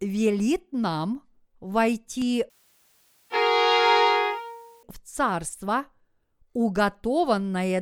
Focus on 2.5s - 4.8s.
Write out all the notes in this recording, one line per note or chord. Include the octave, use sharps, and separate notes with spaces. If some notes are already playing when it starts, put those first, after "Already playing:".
F#4 G#4 A#4